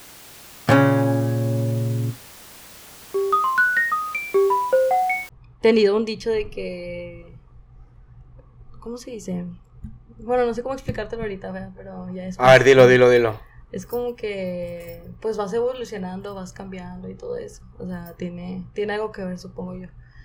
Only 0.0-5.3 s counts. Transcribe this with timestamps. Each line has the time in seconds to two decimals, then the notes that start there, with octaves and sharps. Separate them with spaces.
0.69 A#2 C#3 C#4
3.14 G4
3.32 D#6
3.44 C6
3.58 F#6
3.77 A#6
3.92 D#6
4.15 D7
4.34 G4
4.50 B5
4.73 C5
4.91 F#5
5.09 C#7